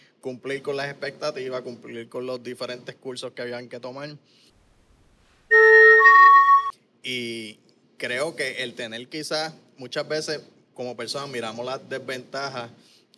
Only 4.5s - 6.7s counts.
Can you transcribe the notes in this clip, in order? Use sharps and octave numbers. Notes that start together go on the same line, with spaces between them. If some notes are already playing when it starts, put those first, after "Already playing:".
A4 A#6
C#6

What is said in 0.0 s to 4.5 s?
cumplir con las expectativas, cumplir con los diferentes cursos que habían que tomar.